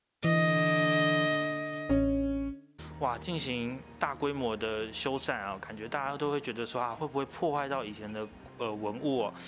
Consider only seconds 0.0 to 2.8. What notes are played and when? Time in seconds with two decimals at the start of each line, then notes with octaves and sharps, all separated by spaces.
0.24 D3 E3 D#5
1.89 A1 C#4